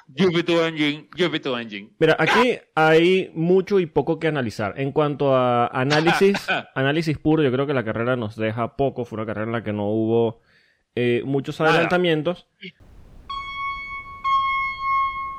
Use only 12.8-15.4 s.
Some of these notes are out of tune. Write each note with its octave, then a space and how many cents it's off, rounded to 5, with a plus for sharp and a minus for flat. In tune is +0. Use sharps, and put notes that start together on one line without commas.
C#6 -5
C#6 -35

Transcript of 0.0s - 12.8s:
Jupiter Engine, Jupiter Engine. Mira, aquí hay mucho y poco que analizar. En cuanto a análisis, análisis puro, yo creo que la carrera nos deja poco. Fue una carrera en la que no hubo eh, muchos adelantamientos.